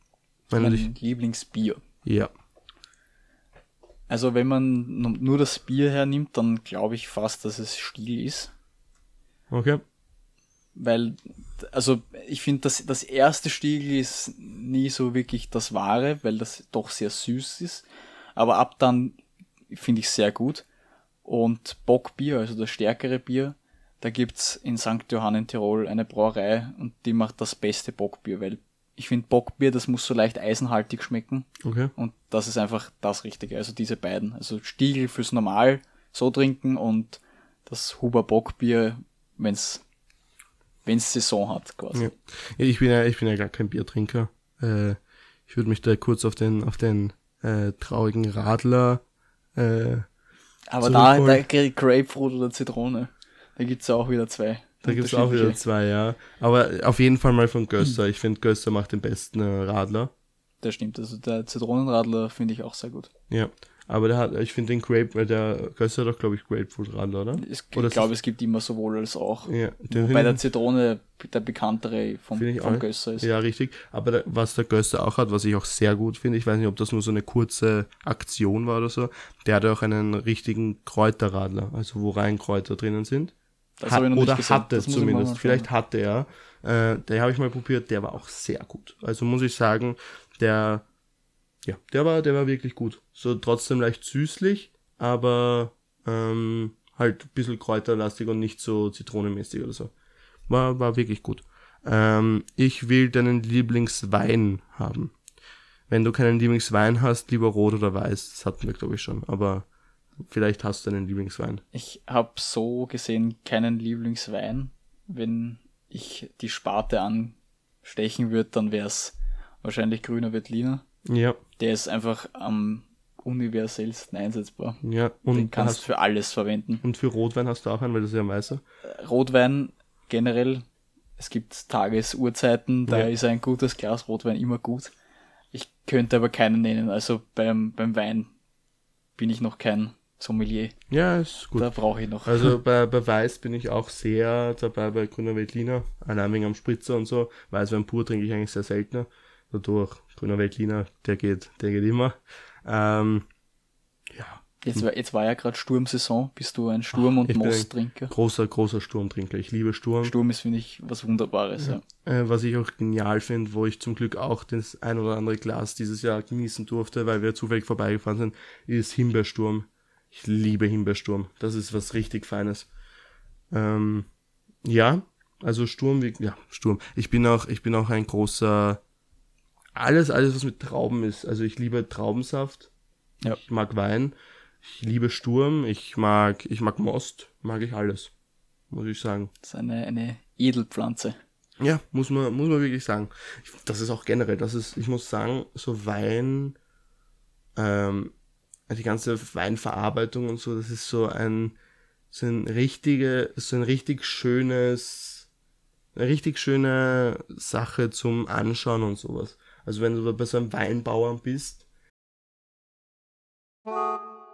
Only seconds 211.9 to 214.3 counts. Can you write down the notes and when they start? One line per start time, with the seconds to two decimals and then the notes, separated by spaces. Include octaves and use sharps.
213.66 A3
213.71 F#4
213.75 G#4